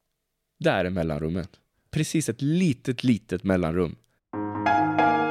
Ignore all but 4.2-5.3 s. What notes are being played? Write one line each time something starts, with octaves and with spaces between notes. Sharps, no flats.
G#2
G#2
F5 G#5
D#3
A#3 F5 G#5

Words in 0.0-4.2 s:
Där är mellanrummet. Precis ett litet, litet mellanrum.